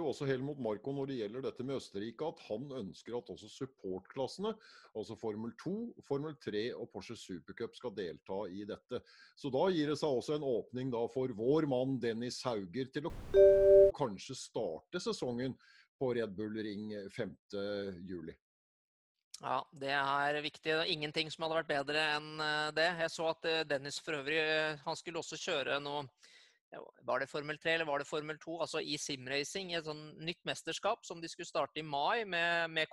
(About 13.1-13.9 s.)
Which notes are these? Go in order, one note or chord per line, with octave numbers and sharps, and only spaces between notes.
G4 D5